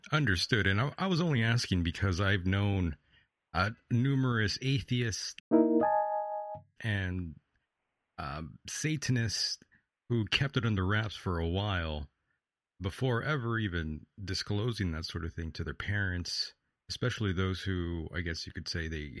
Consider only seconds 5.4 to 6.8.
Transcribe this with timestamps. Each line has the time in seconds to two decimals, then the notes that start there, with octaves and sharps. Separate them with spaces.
5.51 A#3 D#4 E4 A#4
5.81 D#5 G#5 A5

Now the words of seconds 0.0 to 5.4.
Understood. And I, I was only asking because I've known uh, numerous atheists